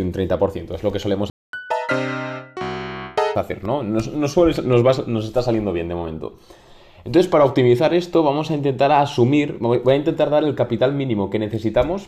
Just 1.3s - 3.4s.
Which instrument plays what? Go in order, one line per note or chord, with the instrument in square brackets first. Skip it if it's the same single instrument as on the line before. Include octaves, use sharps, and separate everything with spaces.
[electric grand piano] F#6
B4 D#5 E5 A5 A#5
C3 D4 C5 D#5 F6 B6
C2 F#4
G#4 A4 D#5 F#5 A5 A#5